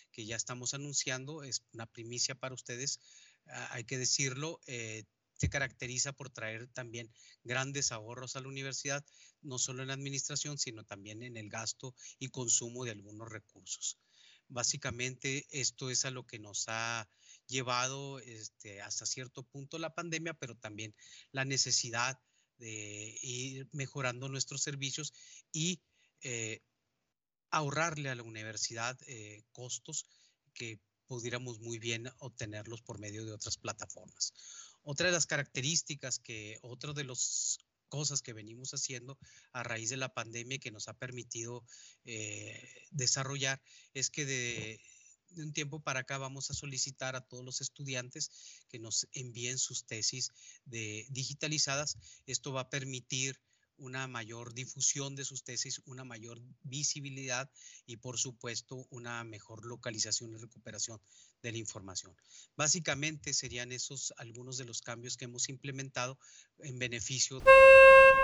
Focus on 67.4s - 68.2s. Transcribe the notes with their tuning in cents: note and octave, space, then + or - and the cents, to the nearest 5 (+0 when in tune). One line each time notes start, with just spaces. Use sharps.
C5 +40